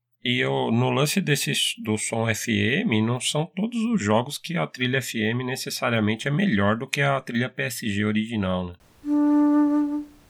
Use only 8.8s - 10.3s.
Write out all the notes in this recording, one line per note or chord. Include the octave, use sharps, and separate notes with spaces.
D4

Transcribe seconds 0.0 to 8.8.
E eu, no lance desse, do som FM, não são todos os jogos que a trilha FM necessariamente é melhor do que a trilha PSG original, né?